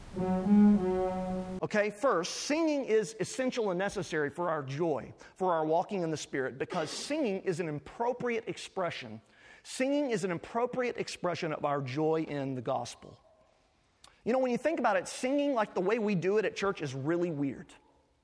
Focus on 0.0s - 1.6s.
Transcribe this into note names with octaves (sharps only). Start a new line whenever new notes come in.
F#3
G#3
F#3